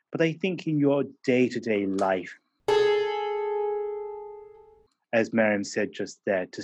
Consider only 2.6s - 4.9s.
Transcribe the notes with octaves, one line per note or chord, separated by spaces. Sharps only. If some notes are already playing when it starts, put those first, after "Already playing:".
G#4 A4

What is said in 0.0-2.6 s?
But I think in your day to day life,